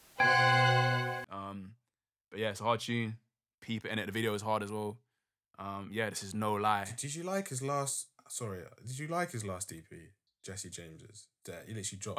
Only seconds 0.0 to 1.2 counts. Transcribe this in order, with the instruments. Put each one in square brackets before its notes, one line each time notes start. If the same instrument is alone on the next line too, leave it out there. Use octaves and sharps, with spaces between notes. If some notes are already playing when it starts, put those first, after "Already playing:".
[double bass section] B2 [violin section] C5 F#5 F#6 [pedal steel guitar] G5 C6 [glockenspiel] G#6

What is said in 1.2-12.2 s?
Um, but yeah, it's a hard tune. Peep it in it. The video is hard as well. Um, yeah, this is no lie. Did you like his last? Sorry, did you like his last EP? Jesse James's. That he literally dropped.